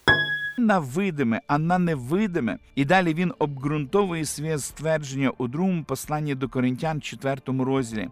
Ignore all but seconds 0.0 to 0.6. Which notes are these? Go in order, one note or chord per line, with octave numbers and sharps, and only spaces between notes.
G#6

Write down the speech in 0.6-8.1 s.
на видиме, а на невидиме. І далі він обґрунтовує своє ствердження у другому посланні до Коринтян, 4 розділі.